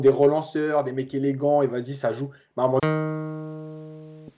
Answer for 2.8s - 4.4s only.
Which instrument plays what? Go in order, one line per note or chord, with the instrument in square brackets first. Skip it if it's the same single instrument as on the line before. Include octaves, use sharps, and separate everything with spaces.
[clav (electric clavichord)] D#3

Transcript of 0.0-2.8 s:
des relanceurs, des mecs élégants et vas-y, ça joue. Mais à un moment